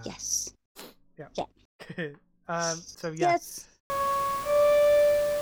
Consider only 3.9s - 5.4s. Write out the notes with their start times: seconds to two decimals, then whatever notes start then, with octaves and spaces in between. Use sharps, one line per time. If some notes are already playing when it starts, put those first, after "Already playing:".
Already playing: C#5
4.45 D5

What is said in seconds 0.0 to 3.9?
Yes. um, so yeah, Yes.